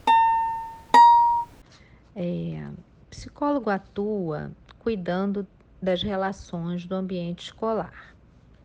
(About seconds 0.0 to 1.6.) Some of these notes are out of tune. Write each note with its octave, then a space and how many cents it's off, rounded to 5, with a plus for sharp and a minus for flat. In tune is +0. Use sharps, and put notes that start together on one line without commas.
A#5 -45
A#5 +20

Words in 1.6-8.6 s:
É, psicólogo atua cuidando das relações do ambiente escolar.